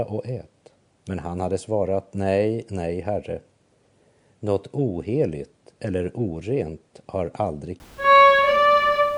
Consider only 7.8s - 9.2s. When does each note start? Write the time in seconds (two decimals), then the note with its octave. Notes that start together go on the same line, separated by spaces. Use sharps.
8.02 C#5
8.48 D5